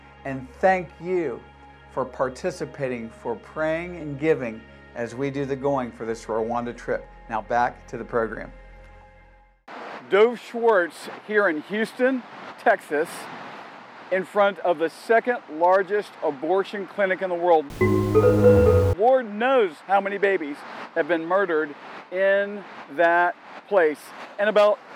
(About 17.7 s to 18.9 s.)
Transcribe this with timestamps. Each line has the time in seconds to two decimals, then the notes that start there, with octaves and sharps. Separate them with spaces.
17.81 G#2 F#4
18.15 A4
18.23 B4
18.44 B4
18.56 E2 B4
18.66 F#2 A4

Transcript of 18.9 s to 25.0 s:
Lord knows how many babies have been murdered in that place. And about